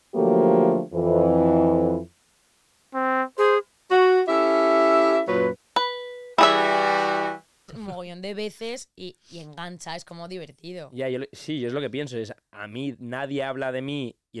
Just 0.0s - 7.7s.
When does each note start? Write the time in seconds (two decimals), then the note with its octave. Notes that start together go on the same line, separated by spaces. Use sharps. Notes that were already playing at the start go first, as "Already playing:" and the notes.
0.14 D3 F3 F#3 A3 A#3 G4
0.93 F2 E3
2.95 C4
3.38 G#4 C5
3.90 F#4
4.28 C#4 E4 G4 A4 E5
5.28 F#2 A#2 F#3 B4
5.76 B4
6.38 E3 G3 E4 F#4 G#4 E5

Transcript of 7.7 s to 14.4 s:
Un mogollón de veces y, y engancha, es como divertido. Ya, sí, yo es lo que pienso, es a mí nadie habla de mí y